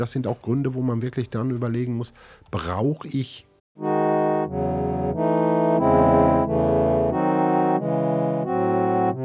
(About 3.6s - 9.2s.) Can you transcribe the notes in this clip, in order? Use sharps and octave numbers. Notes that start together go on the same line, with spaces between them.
D#3 G#3 D#4 F#4
E2 C#3 F#3
E3 A3 D#4
E2 C#3 G#3 C4 E4
E2 C#3 E3 A3
D#3 F#3 C4 D#4 F#4
C#3 E3 G#3
A2 F#3 C4 F#4
C3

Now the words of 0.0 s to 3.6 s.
Das sind auch Gründe, wo man wirklich dann über überlegen muss, brauche ich